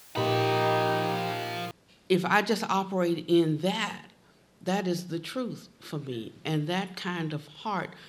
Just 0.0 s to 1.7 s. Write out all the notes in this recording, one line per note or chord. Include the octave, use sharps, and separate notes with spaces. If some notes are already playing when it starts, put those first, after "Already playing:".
A#2 F3 D#4 G4 B5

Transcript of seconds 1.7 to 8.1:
If I just operate in that, that is the truth for me, and that kind of heart